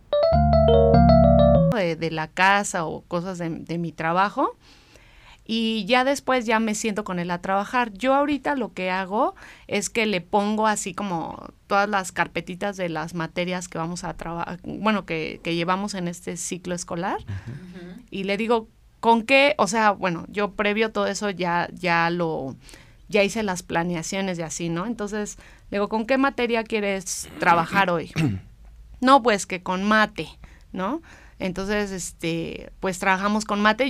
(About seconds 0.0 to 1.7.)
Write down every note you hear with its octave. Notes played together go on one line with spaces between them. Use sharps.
D5
E5
D2 D3 A3 F5
E5
A#4
C#5
C#2 C#3 F3 A#3 F5
E5
D5
D5
E3 C#5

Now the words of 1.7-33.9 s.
De, de la casa o cosas de, de mi trabajo y ya después ya me siento con él a trabajar. Yo ahorita lo que hago es que le pongo así como todas las carpetitas de las materias que vamos a trabajar, bueno, que, que, llevamos en este ciclo escolar y le digo, ¿con qué? O sea, bueno, yo previo todo eso ya, ya lo, ya hice las planeaciones y así, ¿no? Entonces, le digo, ¿con qué materia quieres trabajar hoy? no, pues que con mate, ¿no? Entonces, este, pues trabajamos con mate.